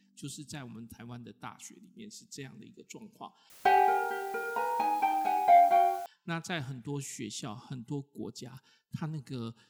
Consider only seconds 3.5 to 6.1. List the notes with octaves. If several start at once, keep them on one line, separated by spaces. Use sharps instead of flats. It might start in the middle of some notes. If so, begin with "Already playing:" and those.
G4 F#5 G#5
A#4
G4
A#4
B4 G#5 A#5
D#4 G#5 A#5
D#4 G5 A5
G4 F#5 G#5
D4 F5 G5
F#4 F5 G5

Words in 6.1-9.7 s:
那在很多学校、很多国家，他那个